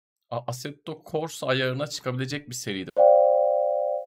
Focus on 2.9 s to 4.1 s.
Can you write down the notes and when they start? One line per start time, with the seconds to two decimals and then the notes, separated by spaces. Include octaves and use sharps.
2.97 C5 D5 F5 G5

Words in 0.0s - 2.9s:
Assetto Corsa ayarına çıkabilecek bir seriydi.